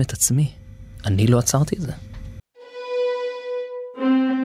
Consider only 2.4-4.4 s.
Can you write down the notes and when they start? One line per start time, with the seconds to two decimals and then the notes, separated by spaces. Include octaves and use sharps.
2.62 B4
3.97 C4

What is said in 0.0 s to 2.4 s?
את עצמי. אני לא עצרתי את זה.